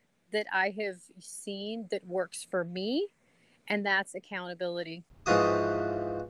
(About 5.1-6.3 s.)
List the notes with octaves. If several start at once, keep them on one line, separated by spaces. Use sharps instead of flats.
G#2 E3 F3 F#4 D#6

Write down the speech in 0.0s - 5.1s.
that I have seen that works for me, and that's accountability.